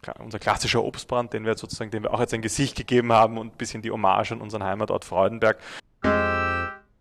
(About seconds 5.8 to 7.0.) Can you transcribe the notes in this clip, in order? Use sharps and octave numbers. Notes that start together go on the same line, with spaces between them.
F2 G#3 G4 E6